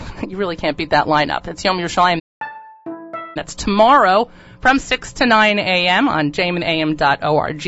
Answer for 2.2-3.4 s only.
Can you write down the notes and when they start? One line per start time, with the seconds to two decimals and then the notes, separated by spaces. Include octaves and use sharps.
2.41 A5
2.86 E4
3.13 E5